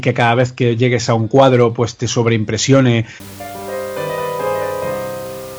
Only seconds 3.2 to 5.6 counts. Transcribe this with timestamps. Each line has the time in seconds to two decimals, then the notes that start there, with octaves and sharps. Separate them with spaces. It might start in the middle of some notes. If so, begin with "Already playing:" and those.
Already playing: G2
3.40 D5 F5
3.55 G3
3.68 C5 D#5
3.96 D#3 B4 D5
4.10 D#5
4.18 B4 D5
4.39 G2 G#4 C5
4.55 D#5
4.61 B4 D5
4.82 C2 C5 D#5
5.25 G3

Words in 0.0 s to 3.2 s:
que cada vez que llegues a un cuadro pues te sobreimpresione